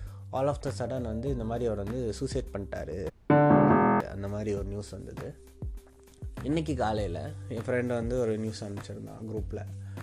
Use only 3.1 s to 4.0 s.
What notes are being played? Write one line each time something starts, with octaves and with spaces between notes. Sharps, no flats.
D3
E1
E1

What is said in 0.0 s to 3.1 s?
all of the sudden வந்து இந்த மாதிரி அவர் வந்து சூசைட் பண்ணிட்டாரு.